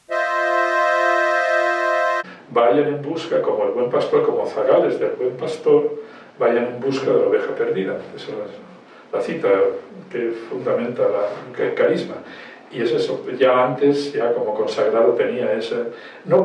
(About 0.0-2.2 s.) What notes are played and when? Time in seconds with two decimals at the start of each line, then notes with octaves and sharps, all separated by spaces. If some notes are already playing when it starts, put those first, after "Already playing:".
0.10 F4 C5 D#5 E5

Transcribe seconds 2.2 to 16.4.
Vayan en busca, como el buen pastor, como zagales del buen pastor, vayan en busca de la oveja perdida. Esa es la cita que fundamenta la, el carisma. Y es eso, ya antes, ya como consagrado tenía ese, no